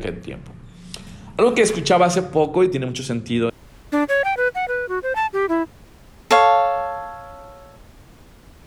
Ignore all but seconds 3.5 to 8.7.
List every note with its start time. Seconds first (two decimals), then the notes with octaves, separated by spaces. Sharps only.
3.92 D4
4.09 C#5
4.24 G5
4.37 B4
4.55 F#5
4.68 B4
4.89 F#4
5.03 C5
5.15 A5
5.33 G4
5.49 E4
6.31 A4 C#5 F5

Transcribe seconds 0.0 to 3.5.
aquel tiempo. Algo que escuchaba hace poco y tiene mucho sentido